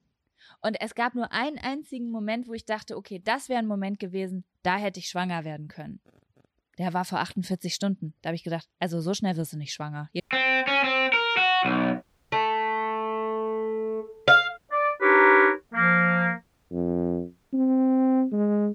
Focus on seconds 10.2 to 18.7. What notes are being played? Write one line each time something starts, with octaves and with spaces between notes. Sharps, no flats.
C4
C#4
C4
A#4
F#4
B1
A3
F5
D5
D4 D#4 G4 A#4 B4 C#5
F3 A#3
F2
C4
G#3